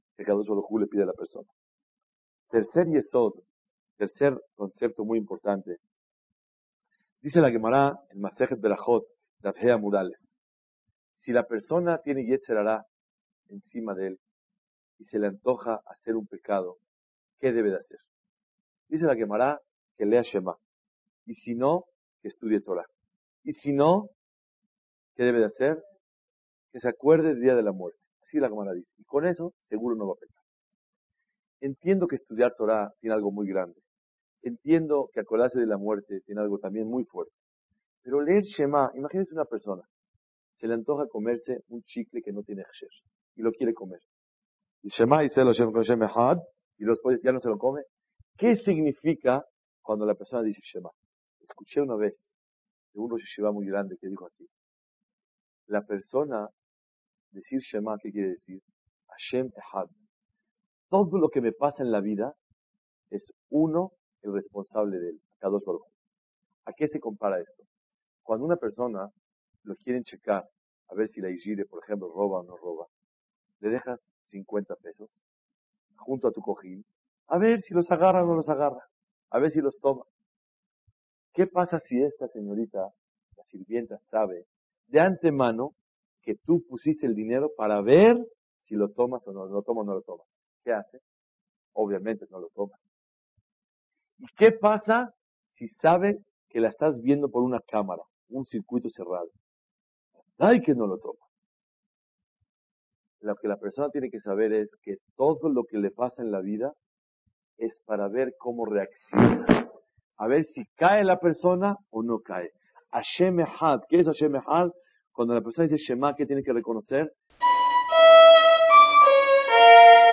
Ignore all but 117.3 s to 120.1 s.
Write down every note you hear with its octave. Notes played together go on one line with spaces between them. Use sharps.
B5
E5
D6
C#5
A#4 F5